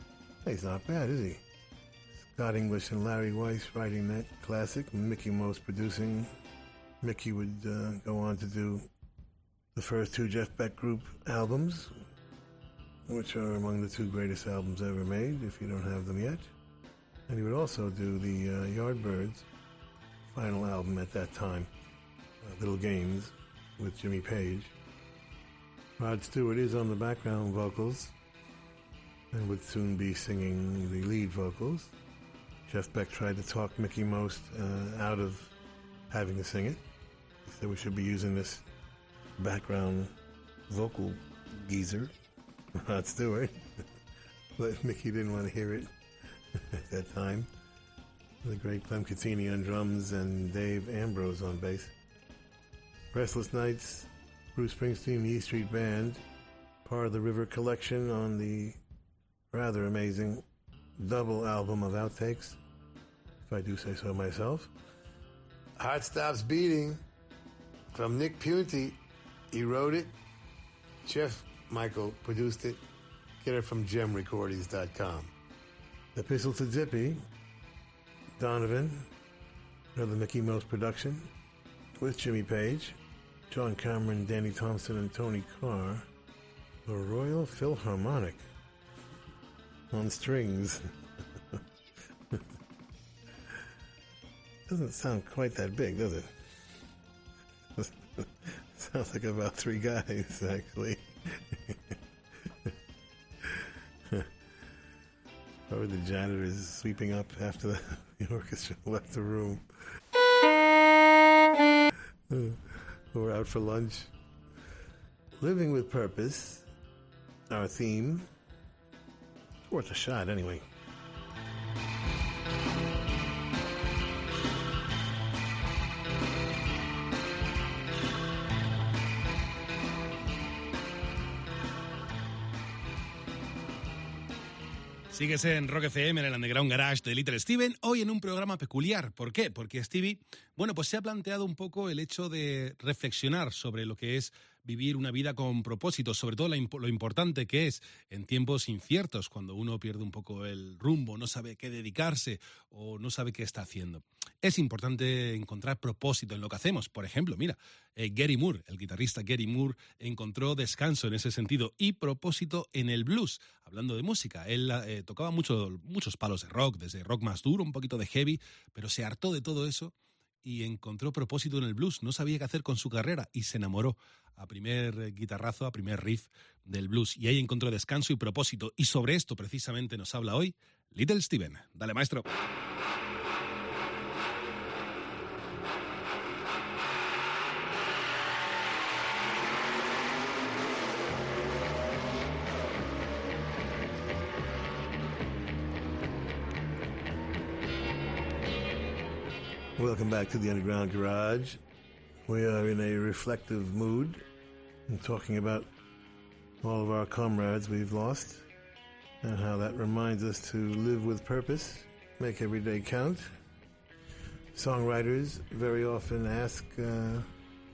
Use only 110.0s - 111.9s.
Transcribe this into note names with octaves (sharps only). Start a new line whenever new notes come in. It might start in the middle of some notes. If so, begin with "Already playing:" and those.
B4
D#4
D4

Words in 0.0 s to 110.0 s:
He's not bad, is he? Scott English and Larry Weiss writing that classic, Mickey Most producing. Mickey would uh, go on to do the first two Jeff Beck group albums, which are among the two greatest albums ever made, if you don't have them yet. And he would also do the uh, Yardbirds final album at that time, uh, Little Games, with Jimmy Page. Rod Stewart is on the background vocals and would soon be singing the lead vocals. Jeff Beck tried to talk Mickey Most uh, out of having to sing it. Said we should be using this background vocal geezer, Rod Stewart. but Mickey didn't want to hear it at that time. The great Clem Cattini on drums and Dave Ambrose on bass. Restless Nights Bruce Springsteen, the E Street Band, part of the River Collection on the rather amazing double album of outtakes, if I do say so myself. Heart Stops Beating from Nick Piunti. He wrote it. Jeff Michael produced it. Get it from jemrecordings.com. Epistle to Dippy, Donovan, another Mickey Most production, with Jimmy Page, John Cameron, Danny Thompson, and Tony Carr. The Royal Philharmonic on strings. Doesn't sound quite that big, does it? Sounds like about three guys, actually. Probably the janitor is sweeping up after the, the orchestra left the room.